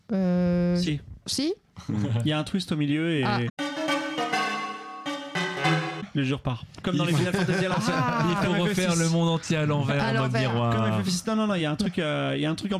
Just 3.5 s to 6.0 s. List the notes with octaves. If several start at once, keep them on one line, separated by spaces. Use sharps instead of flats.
C#4
D#4
C#4
A#3
G#3
C#4
F3
C#3
D#3